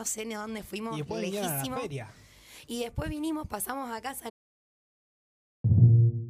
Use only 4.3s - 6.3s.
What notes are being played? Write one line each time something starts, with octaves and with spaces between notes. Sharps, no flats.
F2
F#2
A#2